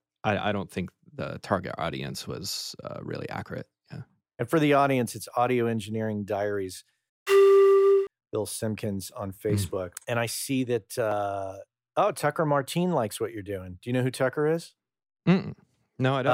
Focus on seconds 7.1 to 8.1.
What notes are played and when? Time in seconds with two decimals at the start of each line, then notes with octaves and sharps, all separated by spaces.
7.28 G4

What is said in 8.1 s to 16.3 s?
Bill Simpkins on mm. Facebook. Mm. And I see that, uh, oh, Tucker Martine likes what you're doing. Do you know who Tucker is? Mm-mm. No, I don't.